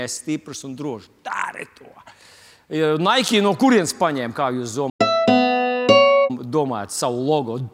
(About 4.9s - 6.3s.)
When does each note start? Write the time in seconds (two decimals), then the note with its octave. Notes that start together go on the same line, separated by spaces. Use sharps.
5.00 E5
5.27 B3
5.89 C#5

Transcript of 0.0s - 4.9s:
Es stiprs un drošs. Dari to! Nike no kurienes paņēma, kā jūs